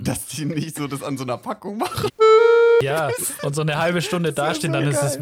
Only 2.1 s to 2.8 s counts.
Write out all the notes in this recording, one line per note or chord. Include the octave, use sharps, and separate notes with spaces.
A4
A#4